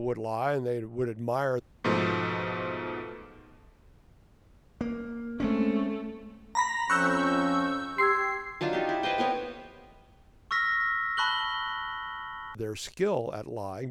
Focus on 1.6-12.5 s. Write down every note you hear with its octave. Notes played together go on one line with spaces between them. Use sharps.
G#2 B2 F3 A3
A#3
G#3 A3 C4 C#4
A#5 B5 A#6
F2 F3 C#4 C#6 E6 F#6 G6
G4 C6 E6 G#6 C7
F#3 D4 D#4 F4
D#4 G4
E4
B4 C5 D#5 G5
B3 C4 A#4 C#5
C#6 E6 F6 A#6 B6
A5 B5 C#6 F#6 F#7 G7